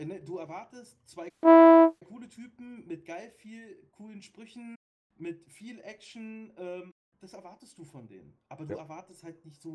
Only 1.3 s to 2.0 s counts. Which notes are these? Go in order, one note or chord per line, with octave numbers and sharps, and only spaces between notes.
E4